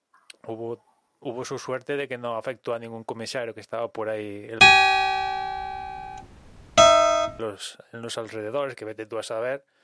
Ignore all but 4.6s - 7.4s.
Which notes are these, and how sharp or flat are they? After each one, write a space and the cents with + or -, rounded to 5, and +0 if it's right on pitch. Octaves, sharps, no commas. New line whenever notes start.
G4 -30 G#5 +0
D#4 +0 E5 +20